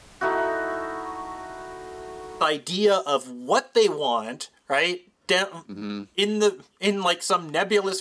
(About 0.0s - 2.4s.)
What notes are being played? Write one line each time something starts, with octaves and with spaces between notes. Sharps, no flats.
A3 D#4 E4 F#4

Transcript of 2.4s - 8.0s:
idea of what they want, right? Down in the in like some nebulous